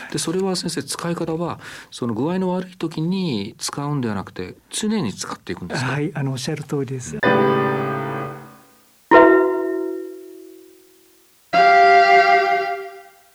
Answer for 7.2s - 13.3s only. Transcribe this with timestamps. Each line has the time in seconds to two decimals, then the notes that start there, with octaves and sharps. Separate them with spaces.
7.23 G#1 A2 C#3 G4 B4 A6
9.11 E4 F#4 B4 E5
11.53 G4 F5